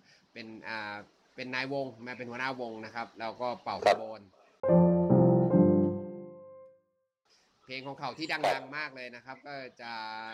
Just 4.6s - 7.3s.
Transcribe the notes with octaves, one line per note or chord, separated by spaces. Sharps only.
C5
F2 F3 D5
C2 C3 F3
G2 D3 F3 C5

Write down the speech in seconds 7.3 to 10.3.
เพลงของเขาที่ครับดังๆมากเลยนะครับ ก็จะ